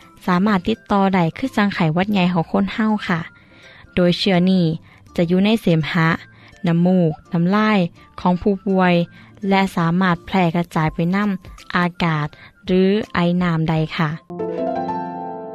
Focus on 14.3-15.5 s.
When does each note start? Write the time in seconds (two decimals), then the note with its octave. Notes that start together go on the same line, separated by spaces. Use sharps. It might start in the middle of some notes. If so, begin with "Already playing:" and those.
Already playing: F3
14.39 E4 A4
14.48 B4
14.58 C4 E5
14.67 F5
14.75 F3 G5
14.88 A5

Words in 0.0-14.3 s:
สามารถติดต่อได้คือจังไขวัดใหญ่ของคนเฮาค่ะโดยเชื้อนี้จะอยู่ในเสมหะน้ำมูก น้ำลายของผู้ป่วยและสามารถแพร่กระจายไปน้ำอากาศหรือไอน้ำใดค่ะ